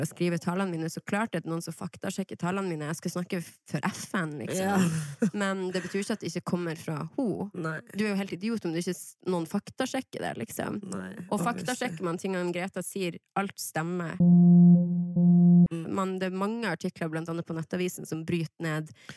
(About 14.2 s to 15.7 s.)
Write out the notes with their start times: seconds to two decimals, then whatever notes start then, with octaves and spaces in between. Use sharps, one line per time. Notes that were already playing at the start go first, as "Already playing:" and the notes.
Already playing: F3
15.16 F3